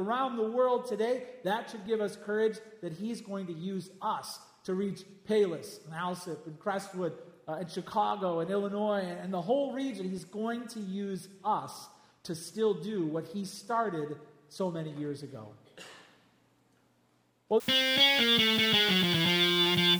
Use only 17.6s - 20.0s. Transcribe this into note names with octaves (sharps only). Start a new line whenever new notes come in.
C4
C#4
A#3
A3
A3
G#3
F#3
F3
E3
F3
F3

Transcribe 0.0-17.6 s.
around the world today, that should give us courage that He's going to use us to reach Palos and Alsip and Crestwood uh, and Chicago and Illinois and the whole region. He's going to use us to still do what He started so many years ago. Well,